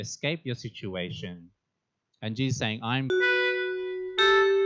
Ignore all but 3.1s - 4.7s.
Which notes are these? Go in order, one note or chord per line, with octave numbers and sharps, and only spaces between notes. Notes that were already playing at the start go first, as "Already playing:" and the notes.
Already playing: F#4
B4
G4 A4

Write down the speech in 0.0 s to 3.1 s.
escape your situation. And Jesus saying, I'm